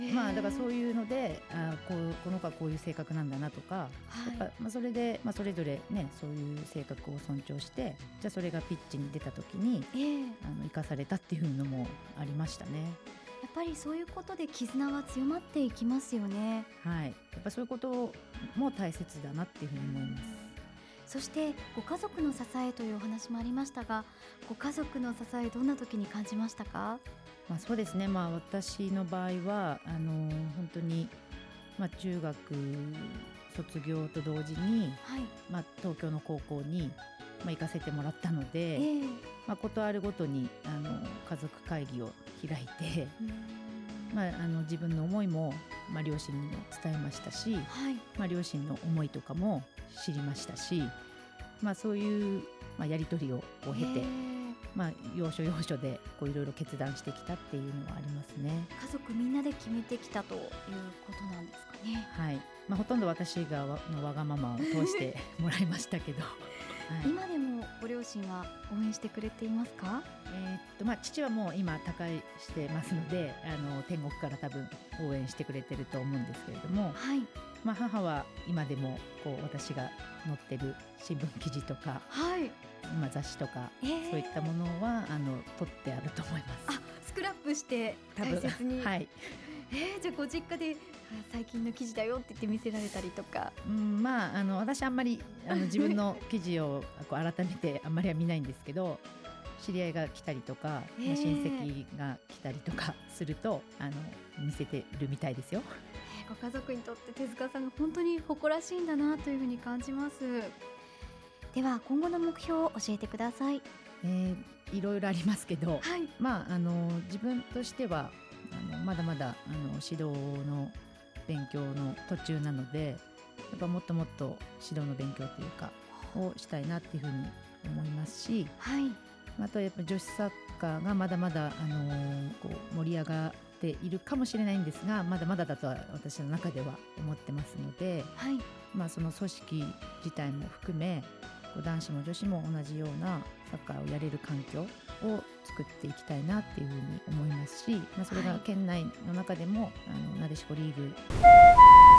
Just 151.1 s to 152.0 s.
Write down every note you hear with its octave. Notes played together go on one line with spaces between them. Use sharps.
F5
B5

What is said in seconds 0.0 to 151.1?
まあ、だからそういうのであこうこの子はこういう性格なんだなとか、はい、やっぱまあそれで、まあ、それぞれ、ね、そういう性格を尊重してじゃあそれがピッチに出た時に、えー、あの生かされたっていうのもありましたね。やっぱりそういうことで絆は強まっていきますよね。はい。やっぱそういうことも大切だなっていうふうに思いますそしてご家族の支えというお話もありましたがご家族の支えどんな時に感じましたか？まあそうですね。まあ私の場合はあの本当にまあ中学卒業と同時に、はい、まあ東京の高校にまあ、行かせてもらったので、えー、まあ、ことあるごとにあの家族会議を開いて、まあ、あの自分の思いも、まあ、両親にも伝えましたし、はい、まあ、両親の思いとかも知りましたし、まあ、そういう、まあ、やり取りを経て、え。ー、まあ、要所要所でこういろいろ決断してきたっていうのはありますね。家族みんなで決めてきたということなんですかね。はい。まあ、ほとんど私がのわがままを通してもらいましたけどはい、今でもご両親は応援してくれていますか、えー、っとまあ、父はもう今他界してますのであの天国から多分応援してくれてると思うんですけれども、はい。まあ、母は今でもこう私が載ってる新聞記事とか、はい。まあ、雑誌とか、えー、そういったものはあの取ってあると思います。あスクラップして大切に、はい。えー、じゃあご実家で最近の記事だよって言って見せられたりとか、うん、まああの私あんまりあの自分の記事をこう改めてあんまりは見ないんですけど知り合いが来たりとか、えー、親戚が来たりとかするとあの見せてるみたいですよ。えー、ご家族にとって手塚さんが本当に誇らしいんだなというふうに感じます。では今後の目標を教えてください。えー、いろいろありますけど、はい、まああの自分としてはあのまだまだあの指導の勉強の途中なのでやっぱもっともっと指導の勉強というかをしたいなっていうふうに思いますし、はい、あとやっぱ女子サッカーがまだまだ、あのー、こう盛り上がっているかもしれないんですがまだまだだとは私の中では思ってますので、はい、まあ、その組織自体も含め男子も女子も同じようなサッカーをやれる環境を作っていきたいなっていうふうに思いますし、まあ、それが県内の中でも、はい、あのなでしこリーグ